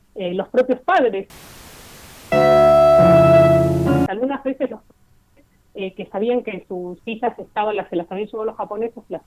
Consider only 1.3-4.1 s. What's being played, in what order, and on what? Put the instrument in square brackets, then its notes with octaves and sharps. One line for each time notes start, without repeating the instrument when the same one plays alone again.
[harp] D2 [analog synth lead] E5
[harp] F2 C#3 E4
D3 C#4 F6